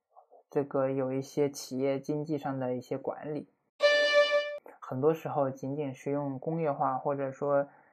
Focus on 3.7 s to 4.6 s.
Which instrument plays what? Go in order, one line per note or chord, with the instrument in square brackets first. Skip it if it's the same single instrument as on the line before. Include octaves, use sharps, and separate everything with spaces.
[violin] D5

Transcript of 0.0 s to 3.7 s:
这个有一些企业经济上的一些管理，